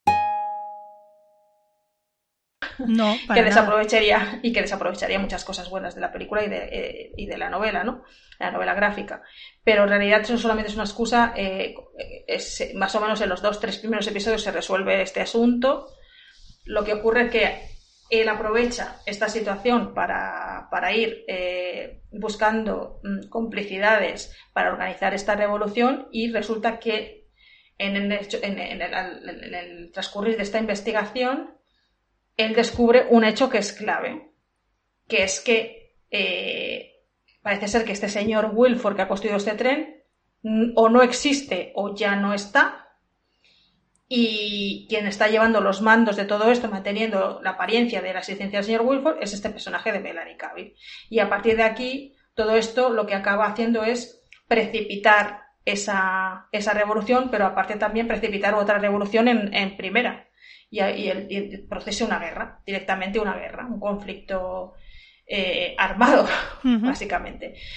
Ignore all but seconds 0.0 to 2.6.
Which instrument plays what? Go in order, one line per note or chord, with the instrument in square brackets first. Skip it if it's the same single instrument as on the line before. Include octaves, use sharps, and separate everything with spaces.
[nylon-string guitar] D#5 G#5